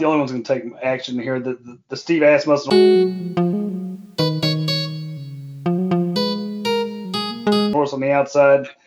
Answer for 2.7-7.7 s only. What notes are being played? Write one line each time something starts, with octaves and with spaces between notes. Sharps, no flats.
G#3 F#4
F#3
F3
F3
G#3
F#3
D#3 B4
D#3 C#5
C#5
C#3
F3
F#3
F3
G#3 B4
A#4
F#3
G#3 G#4
A#3
G#3
G#4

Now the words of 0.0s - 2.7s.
the only one who's gonna take action here. The the, the Steve Asmussen